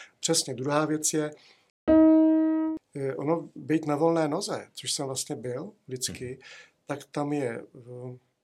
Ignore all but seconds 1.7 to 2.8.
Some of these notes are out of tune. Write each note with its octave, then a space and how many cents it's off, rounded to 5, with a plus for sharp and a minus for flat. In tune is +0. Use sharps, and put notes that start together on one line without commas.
D#4 +30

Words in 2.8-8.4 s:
ono být na volné noze, což jsem vlastně byl vždycky, mm-hmm. tak tam je,